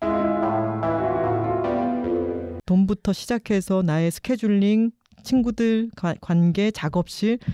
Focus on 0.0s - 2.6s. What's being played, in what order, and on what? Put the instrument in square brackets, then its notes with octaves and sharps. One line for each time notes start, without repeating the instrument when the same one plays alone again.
[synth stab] G#3 [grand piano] E4
[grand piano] F4
E4
[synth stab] A2
[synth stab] E3 [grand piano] E4
[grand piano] F#4
F4
F#4
[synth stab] A2 [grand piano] F4
[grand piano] F4
[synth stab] G3 [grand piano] B3
[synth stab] F2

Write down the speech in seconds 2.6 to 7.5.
돈부터 시작해서 나의 스케줄링, 친구들 가- 관계, 작업실